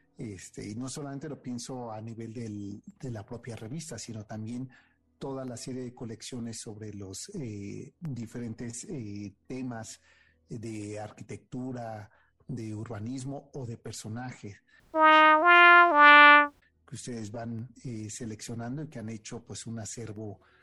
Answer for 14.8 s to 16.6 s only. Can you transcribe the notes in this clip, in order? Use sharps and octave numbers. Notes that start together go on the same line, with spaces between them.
D#4
F4
D4